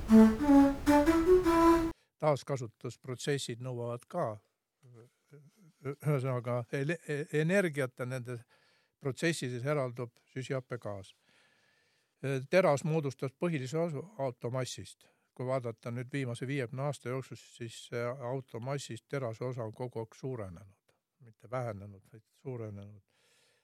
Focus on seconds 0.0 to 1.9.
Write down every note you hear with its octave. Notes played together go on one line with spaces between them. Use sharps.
A3
D4
C#4
D4
E4
F#4
E4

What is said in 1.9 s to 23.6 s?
taaskasutusprotsessid nõuavad ka ühesõnaga e-, energiata nendes protsessides eraldub süsihappegaas. teras moodustas põhilise osa automassist. Kui vaadata nüüd viimase viiekümne aasta jooksul, siis automassist terase osa on kogu aeg suurenenud, mitte vähenenud, vaid suurenenud.